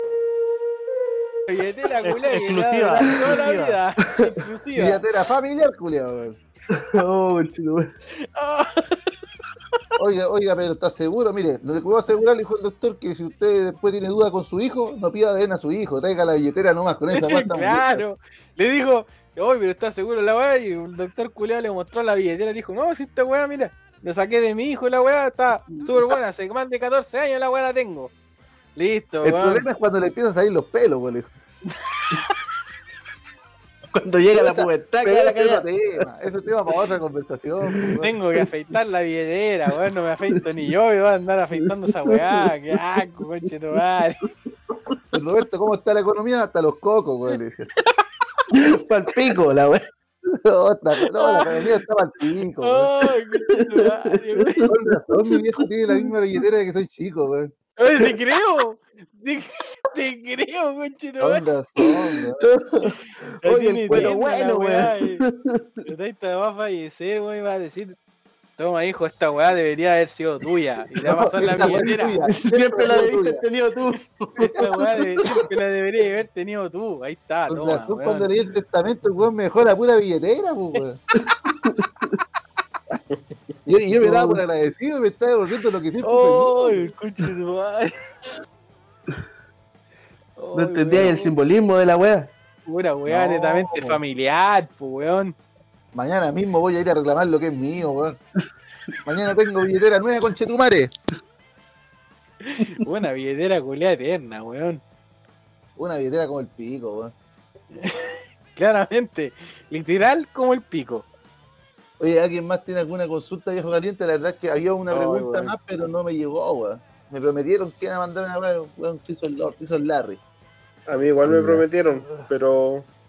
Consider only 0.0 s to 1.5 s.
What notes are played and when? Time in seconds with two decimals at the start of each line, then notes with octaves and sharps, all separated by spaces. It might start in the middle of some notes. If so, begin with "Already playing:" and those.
Already playing: A#4
0.47 A#4
0.88 C5
0.96 B4
1.06 A#4